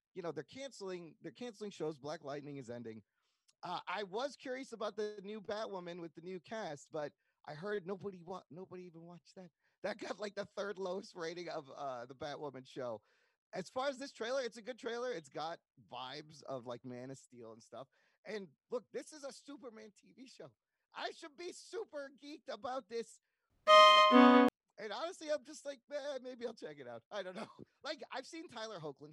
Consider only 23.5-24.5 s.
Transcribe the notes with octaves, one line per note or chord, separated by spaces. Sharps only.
D#5 C6
B3 C#4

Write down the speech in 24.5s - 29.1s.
And honestly, I'm just like, eh, maybe I'll check it out. I don't know. Like, I've seen Tyler Hoechlin.